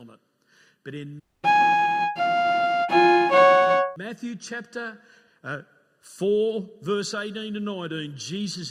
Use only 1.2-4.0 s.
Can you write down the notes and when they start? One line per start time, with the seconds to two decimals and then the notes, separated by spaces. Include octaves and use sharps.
1.44 G#5
2.17 F5
2.89 F4 G#5
3.32 C#5 F#5